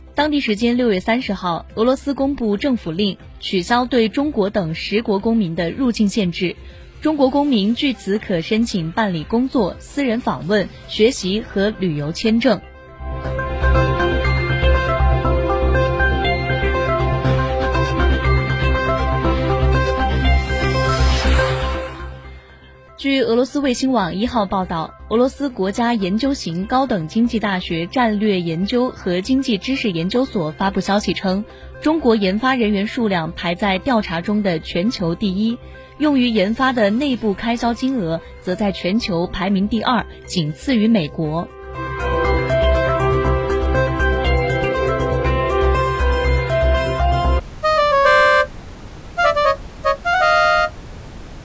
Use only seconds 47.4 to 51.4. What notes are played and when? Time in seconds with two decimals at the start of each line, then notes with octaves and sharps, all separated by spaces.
47.64 D#5
47.77 D5
47.91 C#5
48.05 C5 D5
49.18 F5
49.24 D5 E5
49.36 D5
49.45 C#5 D#5
49.85 C#5 D#5
50.06 F5
50.13 F#5
50.21 D#5 F5